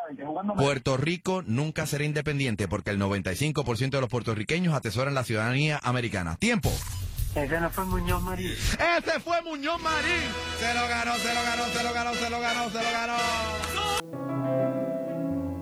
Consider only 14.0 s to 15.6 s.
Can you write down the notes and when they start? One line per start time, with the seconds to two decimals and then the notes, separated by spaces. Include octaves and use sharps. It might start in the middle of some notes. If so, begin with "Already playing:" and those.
Already playing: E3
14.13 C3 C#4
14.29 E4
14.36 C3
14.44 C4
14.59 G3 E4
14.83 E3
15.07 C#4
15.30 F2